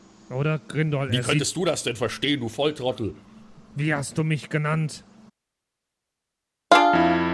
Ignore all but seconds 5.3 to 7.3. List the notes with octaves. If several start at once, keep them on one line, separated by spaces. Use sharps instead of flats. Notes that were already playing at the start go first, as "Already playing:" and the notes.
D4 F4 G#4 F5
F2 E4